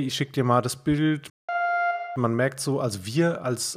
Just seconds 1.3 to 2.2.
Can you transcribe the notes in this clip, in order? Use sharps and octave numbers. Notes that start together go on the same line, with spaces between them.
F5